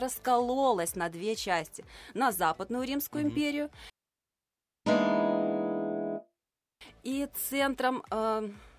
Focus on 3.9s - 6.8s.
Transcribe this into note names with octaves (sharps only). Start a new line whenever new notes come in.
E3 G#3 A#3 B3 D4 D#4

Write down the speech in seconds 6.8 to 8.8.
и центром э,